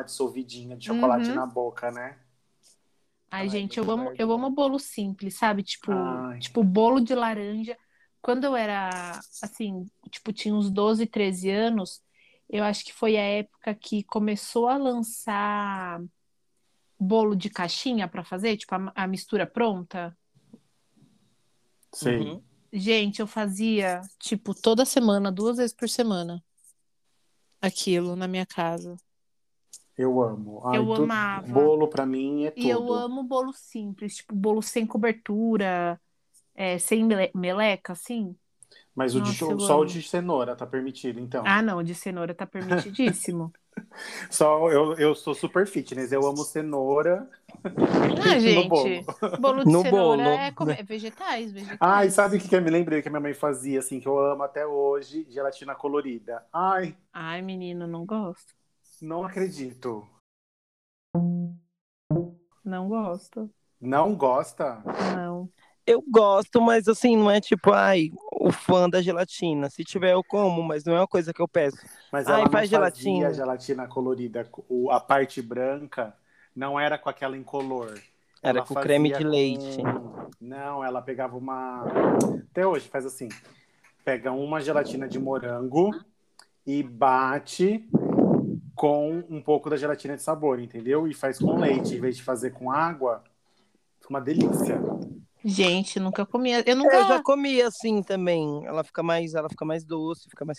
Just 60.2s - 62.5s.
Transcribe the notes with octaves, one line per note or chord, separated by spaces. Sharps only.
F3
D#3
F3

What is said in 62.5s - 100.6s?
Não gosto. Não gosta? Não. Eu gosto, mas assim, não é tipo, ai, o fã da gelatina. Se tiver, eu como, mas não é uma coisa que eu peço. Mas Ai, ela não faz gelatina. gelatina colorida. A parte branca não era com aquela incolor. Era Ela com creme de fazia leite. com- Não, ela pegava uma. Até hoje faz assim: pega uma gelatina de morango e bate com um pouco da gelatina de sabor, entendeu? E faz com leite, em vez de fazer com água. Fica uma delícia. Gente, nunca comi. Eu Eu nunca. já comi assim também. Ela fica mais, ela fica mais doce, fica mais